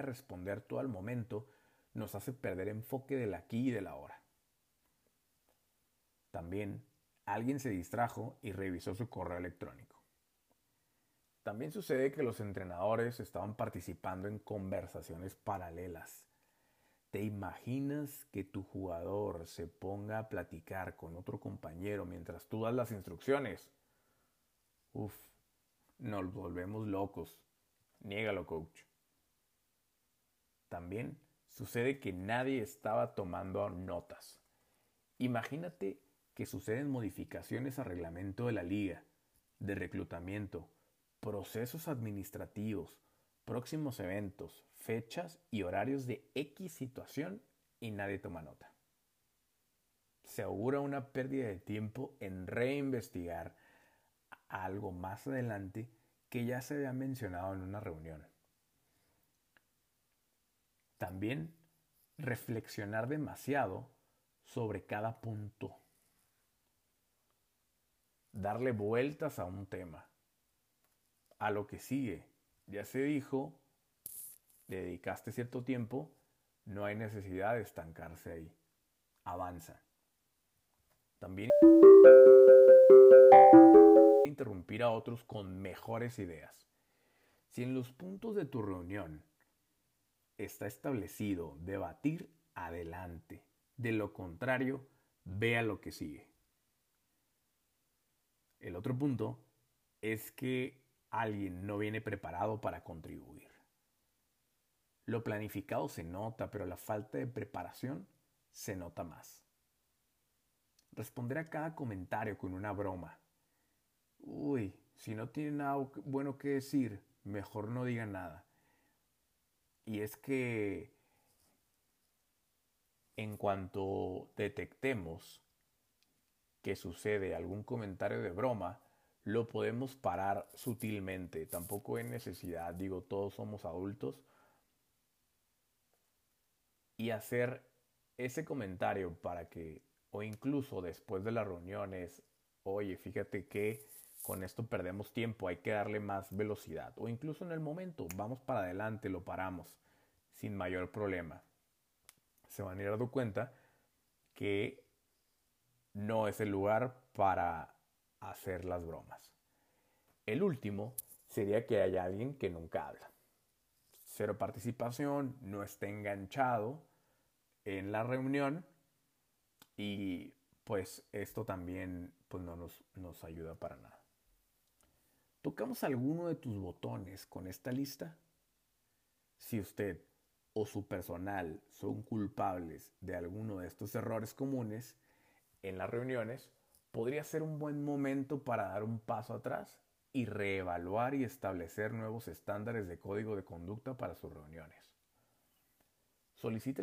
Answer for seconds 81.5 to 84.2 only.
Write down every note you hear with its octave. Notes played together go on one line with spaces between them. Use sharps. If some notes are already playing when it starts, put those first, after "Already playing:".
Already playing: D5
E4
G4
C5
G4
C5
C5
G4
C5
D5 G5
E4
G#4
C#5